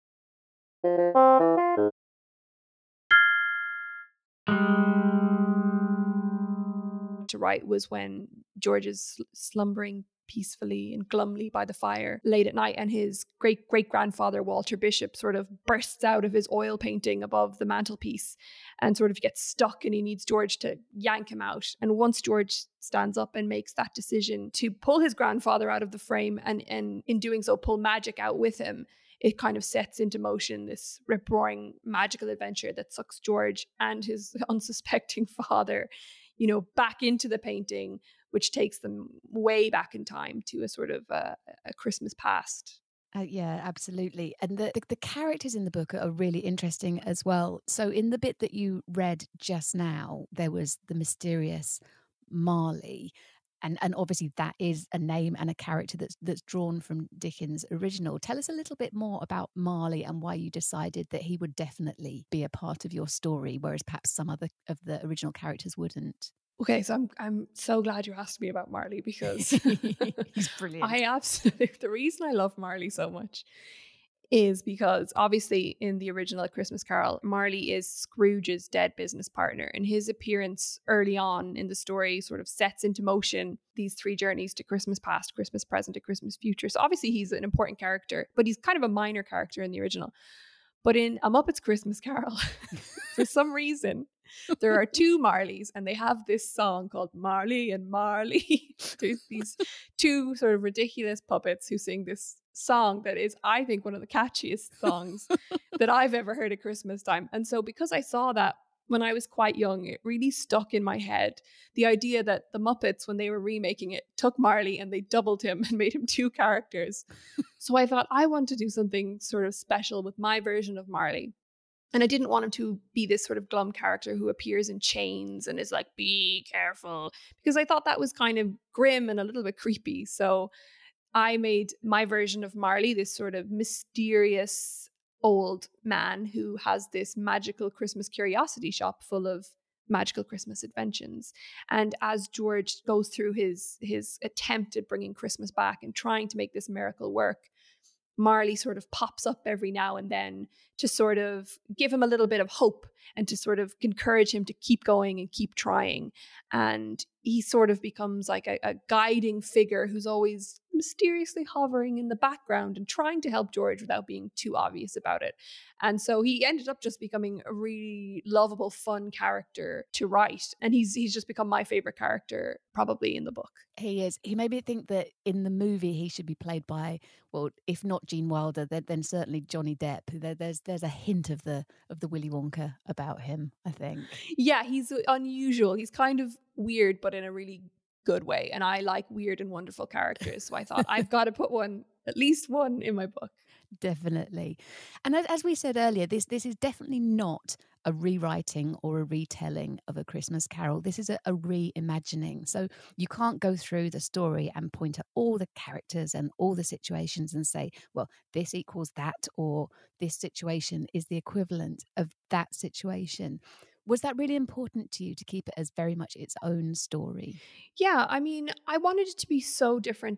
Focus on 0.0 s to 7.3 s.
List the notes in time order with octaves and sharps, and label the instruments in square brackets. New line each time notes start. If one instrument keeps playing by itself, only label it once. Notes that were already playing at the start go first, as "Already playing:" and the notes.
[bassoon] F3
F3
C4
E3
F4
G#2
[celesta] F6 G#6 A6 C7 G7
[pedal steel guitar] G3 G#3